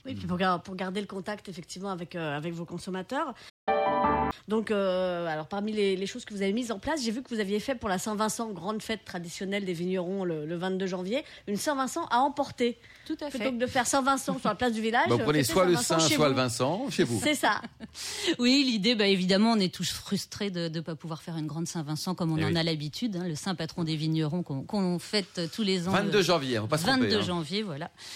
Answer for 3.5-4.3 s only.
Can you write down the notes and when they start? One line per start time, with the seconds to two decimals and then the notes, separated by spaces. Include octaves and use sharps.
3.68 A3 D5 G5
3.86 D3 G5 B5
4.04 D2 A5 D6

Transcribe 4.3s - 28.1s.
Donc, euh, alors parmi les, les choses que vous avez mises en place, j'ai vu que vous aviez fait pour la Saint-Vincent, grande fête traditionnelle des vignerons le, le 22 janvier, une Saint-Vincent à emporter. Tout à Plutôt que de faire Saint-Vincent sur la place du village. Bah, Vous prenez fêtez soit le Saint, soit vous. le Vincent, chez vous. C'est ça. Oui, l'idée, bah, évidemment, on est tous frustrés de ne pas pouvoir faire une grande Saint-Vincent comme on Eh en oui. a l'habitude, hein, le saint patron des vignerons qu'on qu'on fête euh, tous les ans. 22 le janvier, on va pas se tromper, 22 hein. janvier, voilà.